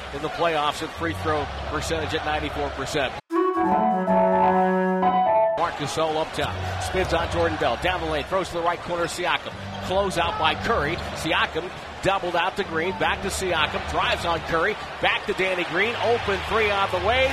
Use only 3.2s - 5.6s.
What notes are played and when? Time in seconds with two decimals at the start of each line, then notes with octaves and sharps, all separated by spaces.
3.31 E4
3.36 F#4
3.54 E4 F#5
3.63 F#3 A5
3.71 A3 F#5 B5
3.90 F#3
4.07 F#3 E5 A5
4.32 A5
4.42 F#5 B5
5.02 F#5 B5
5.26 E5 A5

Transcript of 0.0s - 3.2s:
in the playoffs in free throw percentage at 94%.